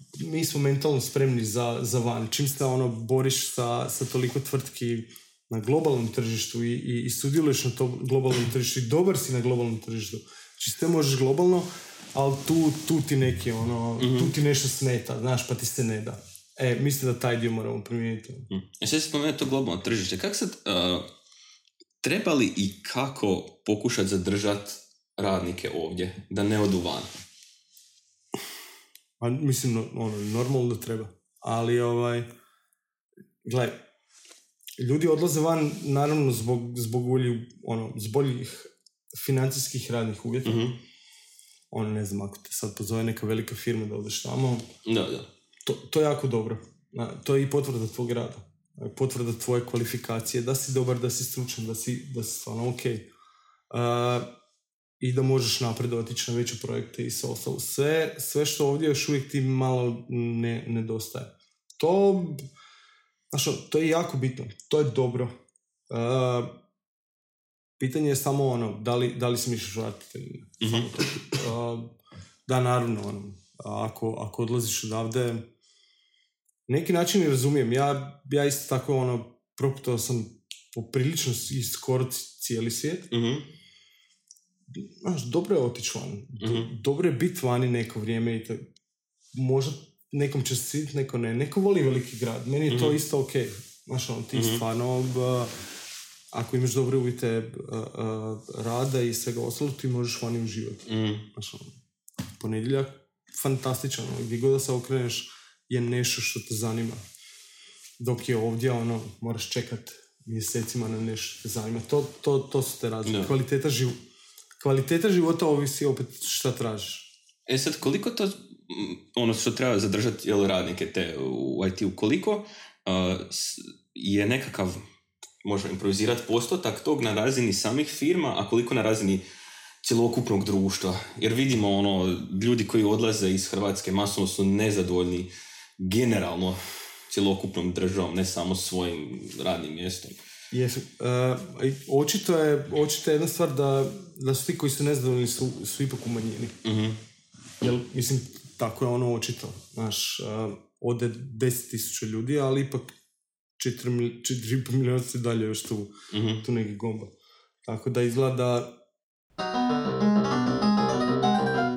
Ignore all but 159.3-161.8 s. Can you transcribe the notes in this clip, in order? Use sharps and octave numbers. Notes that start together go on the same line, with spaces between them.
F#3 D#4
B3
D3
C2
G#3
C2
C#4
B2 D4
C2 D4
G#3 G#4
C2 G#4
B2 D5
D#5
C2
G#3 F#5
G5
C2
G5
B2 F5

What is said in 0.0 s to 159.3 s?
Mi smo mentalno spremni za, za van. Čim se ono boriš sa, sa toliko tvrtki na globalnom tržištu i, i, i sudjeluješ na tom globalnom tržištu i dobar si na globalnom tržištu. Znači sve možeš globalno, ali tu, tu ti neki ono, tu ti nešto smeta, znaš, pa ti se ne da. E, mislim da taj dio moramo promijeniti. Mm. E sad si spomenuo to globalno tržište. Kako sad, uh, treba li i kako pokušati zadržati radnike ovdje, da ne odu van? Pa mislim, no- ono, normalno da treba. Ali, ovaj, gledaj, ljudi odlaze van, naravno, zbog, zbog boljih, ono, zbog boljih financijskih radnih uvjeta. Mhm. Ono, ne znam, ako te sad pozove neka velika firma da odeš tamo, Da, da. to, to je jako dobro. Na, to je i potvrda tvog rada. Potvrda tvoje kvalifikacije, da si dobar, da si stručan, da si, da si stvarno ok. Uh, I da možeš napredovati, ići na veće projekte i sve ostalo. Sve, sve što ovdje još uvijek ti malo ne, nedostaje. To, znaš, to je jako bitno. To je dobro. Uh, pitanje je samo ono, da li, da li se misliš vratiti ili ne. Uh, da, naravno, ono, ako, ako odlaziš odavde, neki način i razumijem. Ja, ja isto tako ono, proputao sam poprilično i skoro cijeli svijet. Mhm. znaš, dobro je otići van. Dobro je biti vani neko vrijeme i to, možda nekom će svidjeti, neko ne. Neko voli veliki grad. Meni je to isto ok. Znaš, ono, ti stvarno, b- ako imaš dobre uvjete uh, uh, rada i svega ostalog, ti možeš vani uživati. Mm. Ono, ponedjeljak, fantastičan, ono, gdje god da se okreneš je nešto što te zanima. Dok je ovdje, ono, moraš čekat mjesecima na nešto što te zanima. To, to, to su te razlike. Da. Kvaliteta, živ... Kvaliteta života ovisi opet šta tražiš. E sad, koliko to, mm, ono što treba zadržati jel, radnike te u IT-u, koliko uh, je nekakav, možemo improvizirati postotak tog na razini samih firma, a koliko na razini cjelokupnog društva. Jer vidimo ono, ljudi koji odlaze iz Hrvatske masovno su nezadovoljni generalno cjelokupnom državom, ne samo svojim radnim mjestom. Jesu. Uh, očito, je, očito je jedna stvar da, da su ti koji su nezadovoljni su, su ipak u manjini. Mhm. Jel, mislim, tako je ono očito. Znaš, uh, ode 10.000 ljudi, ali ipak 4,5 milijuna se dalje još tu, Mhm. tu neki gomba. Tako da izgleda,